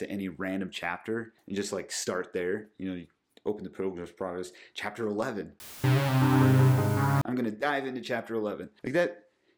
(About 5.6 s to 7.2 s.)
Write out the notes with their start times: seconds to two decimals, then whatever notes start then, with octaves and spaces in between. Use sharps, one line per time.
5.83 G2 C3
5.96 C#3
6.08 C3
6.21 G2
6.32 G2
6.40 G#2
6.59 G2
6.77 G#2
6.97 C#3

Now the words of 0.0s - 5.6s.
to any random chapter and just like start there, you know, you open the Pilgrim's Progress, chapter 11.